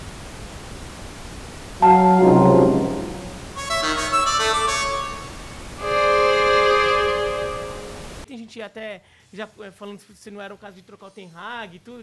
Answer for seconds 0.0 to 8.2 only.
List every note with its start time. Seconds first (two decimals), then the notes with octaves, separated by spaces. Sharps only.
1.82 F#3 F5 A5
2.21 C#2 C3 F3 F#3 D#4 F4
3.57 C#5
3.70 E5
3.83 D#3
3.97 C#5
4.13 E6
4.26 D5
4.39 A3
4.53 D6
4.68 C#5
5.81 G#4 C5 D5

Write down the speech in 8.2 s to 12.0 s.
Tem gente até já eh, falando se não era o caso de trocar o Ten Hag e tudo.